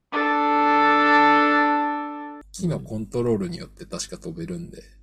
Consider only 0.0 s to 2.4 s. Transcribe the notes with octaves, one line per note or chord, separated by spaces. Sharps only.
D4 A4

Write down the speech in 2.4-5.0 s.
木のコントロールによって確か飛べるんで、